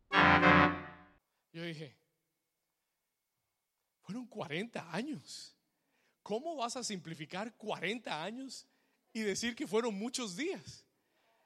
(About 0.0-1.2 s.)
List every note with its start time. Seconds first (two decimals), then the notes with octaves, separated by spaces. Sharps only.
0.12 F2 D3 G3 C#5
0.41 F2 D3 F#3 C5